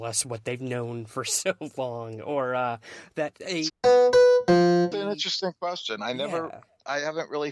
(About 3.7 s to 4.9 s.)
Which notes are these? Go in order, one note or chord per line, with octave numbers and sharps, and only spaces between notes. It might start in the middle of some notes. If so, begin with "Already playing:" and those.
B3
B4
F3